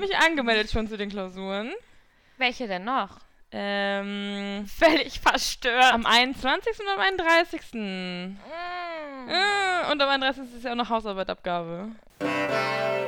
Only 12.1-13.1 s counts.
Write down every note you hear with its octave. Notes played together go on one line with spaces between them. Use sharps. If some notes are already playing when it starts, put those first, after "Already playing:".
G2 C3
C3 G3 A3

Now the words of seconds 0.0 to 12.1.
mich angemeldet schon zu den Klausuren. Welche denn noch? Ähm, Völlig verstört. am 21. und am 31. Mm. Äh, und am 31. ist ja auch noch Hausarbeitabgabe.